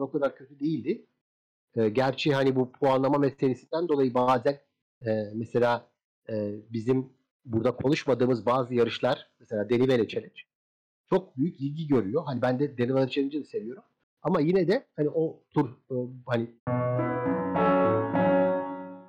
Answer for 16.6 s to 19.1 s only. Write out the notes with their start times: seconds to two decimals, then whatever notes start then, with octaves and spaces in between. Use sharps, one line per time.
16.67 B2
16.96 B3 E4
17.26 F#2
17.55 F#3 C#4 A4
17.84 A2
18.13 F#3 C#4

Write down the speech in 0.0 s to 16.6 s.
o kadar kötü değildi. E, gerçi hani bu puanlama meselesinden dolayı bazen e, mesela e, bizim burada konuşmadığımız bazı yarışlar mesela Denivele Challenge çok büyük ilgi görüyor. Hani ben de Denivele Challenge'ı seviyorum. Ama yine de hani o tur e, hani